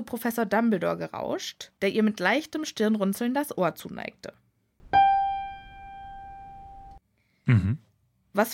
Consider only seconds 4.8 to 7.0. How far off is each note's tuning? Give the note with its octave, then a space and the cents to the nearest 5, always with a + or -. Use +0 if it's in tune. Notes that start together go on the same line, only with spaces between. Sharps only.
G5 +5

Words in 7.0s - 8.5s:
Mhm. Was